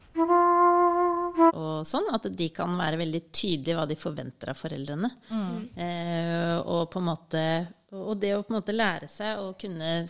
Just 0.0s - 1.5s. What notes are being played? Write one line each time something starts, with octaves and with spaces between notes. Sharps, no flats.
E4
F4
E4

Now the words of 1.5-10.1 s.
og sånn, at de kan være veldig tydelige hva de forventer av foreldrene. Mm. Eh, og på en måte Og det å på en måte lære seg å kunne